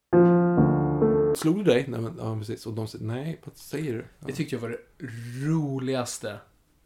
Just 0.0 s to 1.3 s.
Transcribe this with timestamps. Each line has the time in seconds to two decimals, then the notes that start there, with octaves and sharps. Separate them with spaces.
0.13 F3
0.57 D2
1.02 A3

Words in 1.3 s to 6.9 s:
slog du dig? Nej, men, ja, precis. Och de säger, nej, vad säger du? Ja. Det tyckte jag var det roligaste.